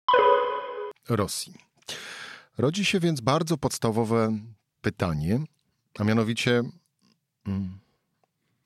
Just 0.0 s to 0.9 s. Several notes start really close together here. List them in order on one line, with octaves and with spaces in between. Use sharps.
B5 C6 B4 C#5 G#4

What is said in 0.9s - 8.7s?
Rosji. Rodzi się więc bardzo podstawowe pytanie, a mianowicie mm,